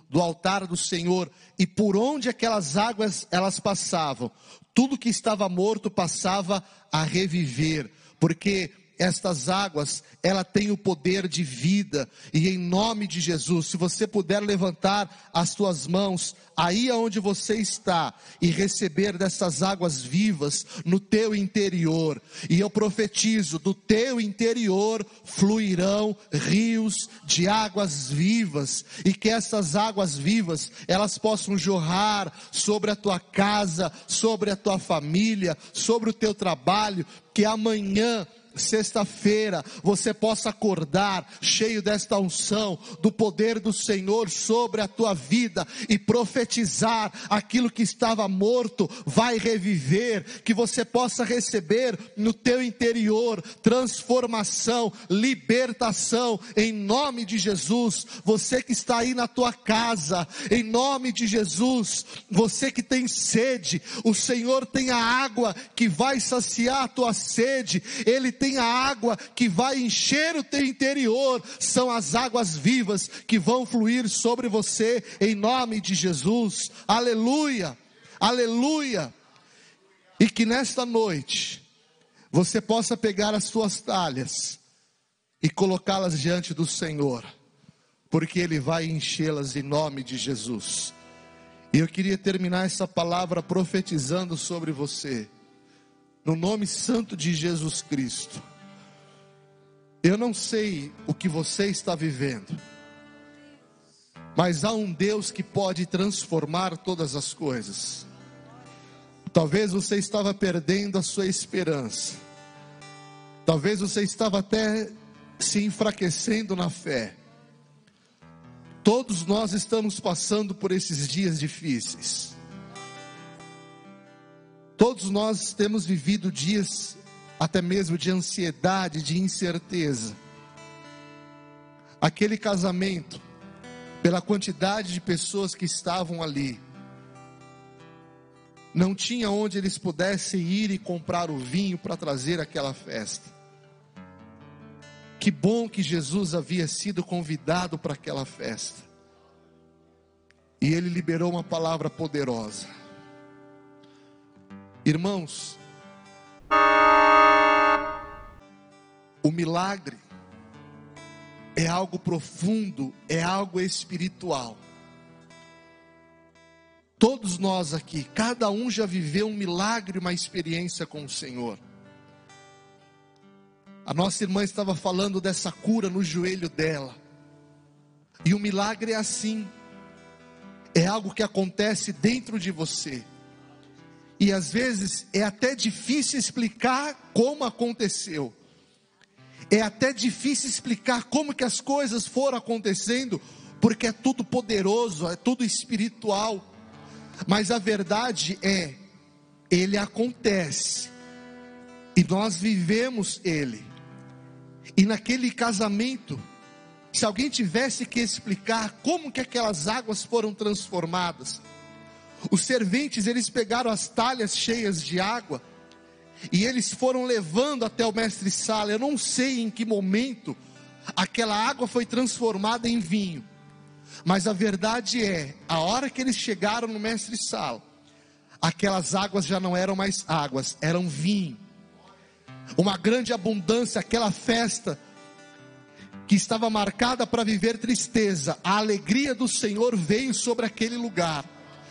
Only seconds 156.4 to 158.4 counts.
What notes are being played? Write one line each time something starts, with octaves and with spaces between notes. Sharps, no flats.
D4 D#4 G#4 A5 C#6 F6